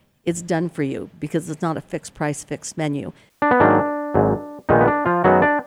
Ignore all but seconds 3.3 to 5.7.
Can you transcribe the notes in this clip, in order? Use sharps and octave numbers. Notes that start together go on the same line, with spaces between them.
D4
B3
G#2 D#3 F#3 A#3 D4
G#1 G#2 F#3
A#1 A#2 D#3 G#3 B3 D#4
B3
D4
F3 F4
F#2 D#3 F#3 G#3 B3 F#4
D4 D5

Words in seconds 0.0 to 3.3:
it's done for you because it's not a fixed price, fixed menu.